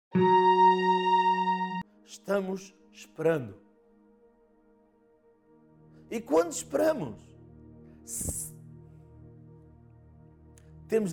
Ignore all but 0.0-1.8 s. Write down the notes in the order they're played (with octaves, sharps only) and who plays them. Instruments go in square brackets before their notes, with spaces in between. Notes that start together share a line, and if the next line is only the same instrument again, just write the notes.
[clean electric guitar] F#3 [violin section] A#5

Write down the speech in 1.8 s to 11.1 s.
estamos esperando. E quando esperamos, temos